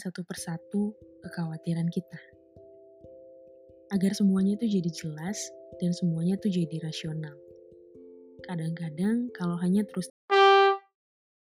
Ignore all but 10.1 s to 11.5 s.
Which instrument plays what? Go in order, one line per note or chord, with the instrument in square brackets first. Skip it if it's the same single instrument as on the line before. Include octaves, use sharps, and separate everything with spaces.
[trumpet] G4